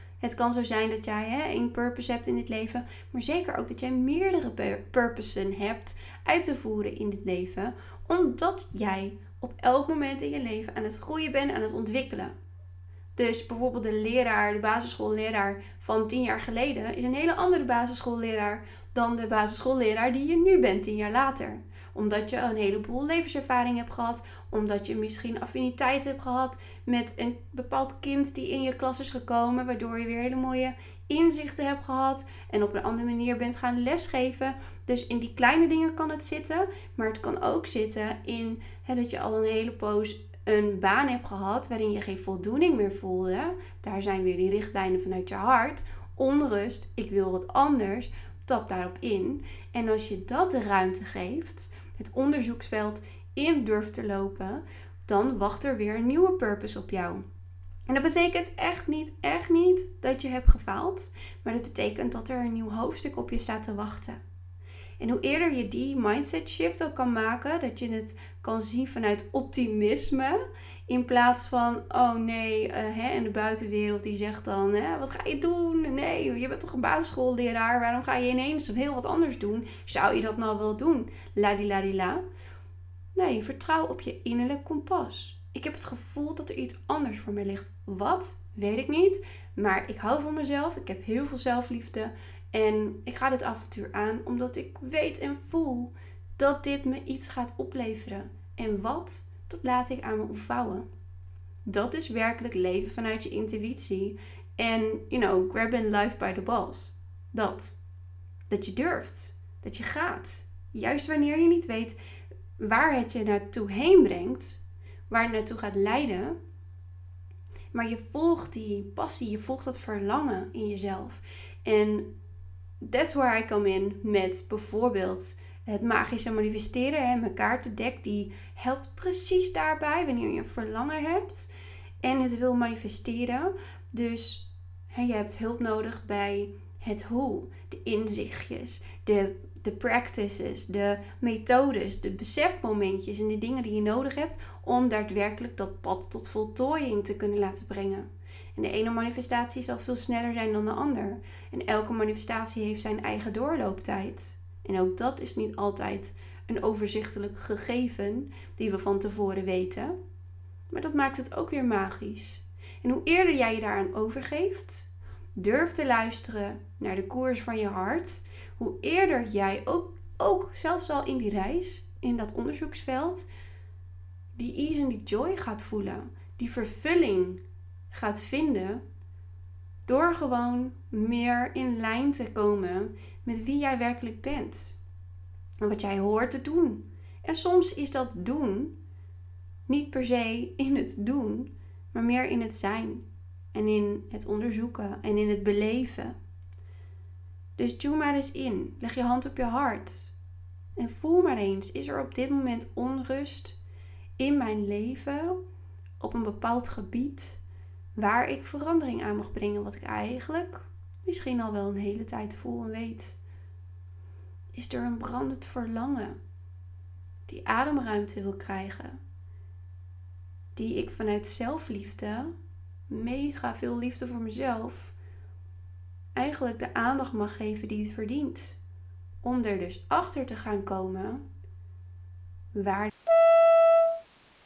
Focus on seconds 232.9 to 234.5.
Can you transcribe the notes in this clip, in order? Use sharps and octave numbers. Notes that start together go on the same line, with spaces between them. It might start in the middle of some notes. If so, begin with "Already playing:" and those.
E5